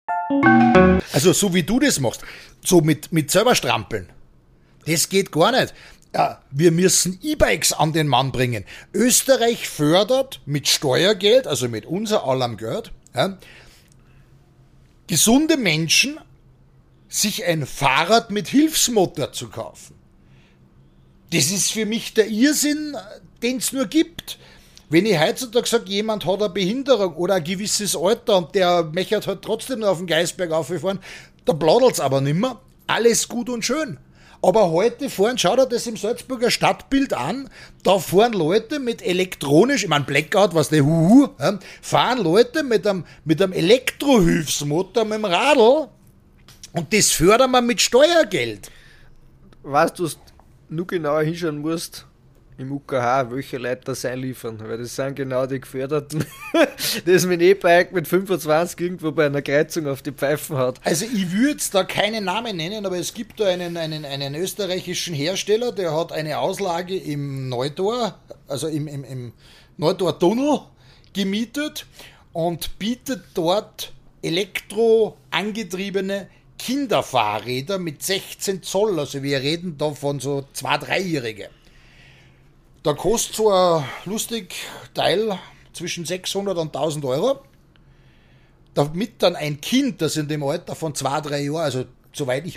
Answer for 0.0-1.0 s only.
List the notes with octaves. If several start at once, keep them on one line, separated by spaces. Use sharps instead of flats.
F5 A5
C#4
B2 A#3 E4
F#5
D#2 F#3